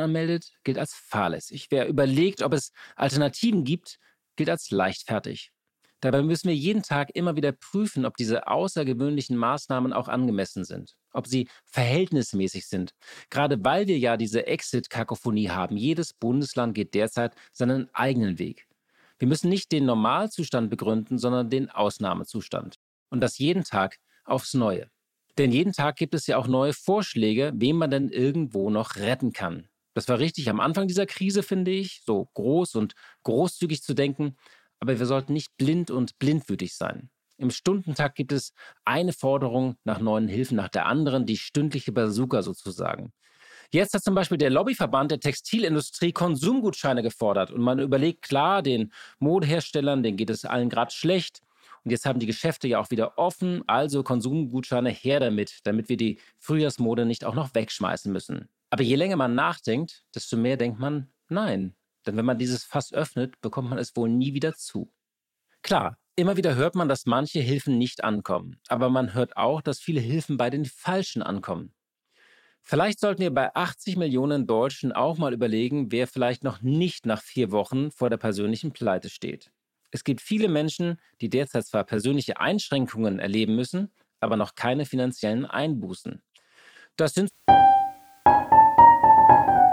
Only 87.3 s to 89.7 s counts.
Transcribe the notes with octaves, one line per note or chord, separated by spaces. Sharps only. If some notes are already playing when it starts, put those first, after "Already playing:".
G5
G#5
A5
A#5
A5
A5
G#5
G5
F#5